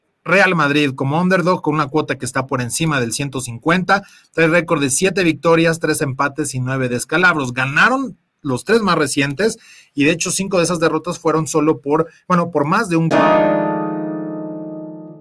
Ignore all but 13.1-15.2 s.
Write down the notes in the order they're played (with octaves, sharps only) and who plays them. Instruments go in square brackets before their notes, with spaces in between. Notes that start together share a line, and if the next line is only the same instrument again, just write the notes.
[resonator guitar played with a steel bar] D#3 F3 G#3 A3 D4 D#4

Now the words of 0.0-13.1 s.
Real Madrid como underdog con una cuota que está por encima del 150, trae récord de siete victorias, tres empates y nueve descalabros. Ganaron los tres más recientes y de hecho cinco de esas derrotas fueron solo por, bueno, por más de un